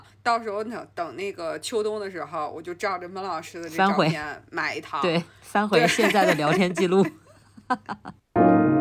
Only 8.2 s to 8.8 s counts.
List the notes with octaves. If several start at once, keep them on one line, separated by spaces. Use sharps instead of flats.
A2 F#3 A#3 C#4 D#4 F4
C#3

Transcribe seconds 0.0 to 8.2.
到时候等等那个秋冬的时候，我就照着孟老师的这照片买一 套。对，翻回现在的聊天记录，